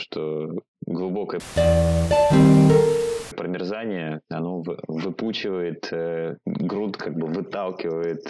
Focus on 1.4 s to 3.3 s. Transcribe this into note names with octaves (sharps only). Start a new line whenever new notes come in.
E2 D5
D5 A5
D#3 G3 C4 G4
A4 A#4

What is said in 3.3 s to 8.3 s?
промерзание, оно выпучивает э, грунт, как бы выталкивает